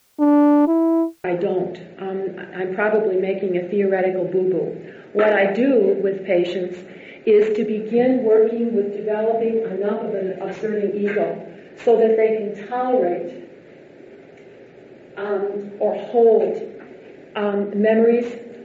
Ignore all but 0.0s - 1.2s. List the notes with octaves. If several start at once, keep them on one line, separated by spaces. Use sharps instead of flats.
D4
E4